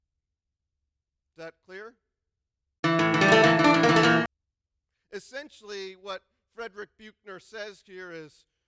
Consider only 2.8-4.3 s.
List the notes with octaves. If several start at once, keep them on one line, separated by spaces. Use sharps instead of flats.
E3
A2
E3
G3
A2 A3
E3 A#3
E3
D4
A2
A#3
E3
A3
A#2 A#3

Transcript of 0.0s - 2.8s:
Is that clear?